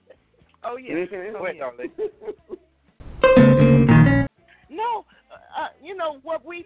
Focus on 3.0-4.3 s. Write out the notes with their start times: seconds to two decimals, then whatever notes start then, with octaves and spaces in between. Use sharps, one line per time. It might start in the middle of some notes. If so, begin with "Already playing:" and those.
3.24 C5
3.37 C#3 A3 B3
3.57 D2 C#3 A#3
3.89 A#1 A#2 D#3
4.06 C#4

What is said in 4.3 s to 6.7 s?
No, uh, you know what we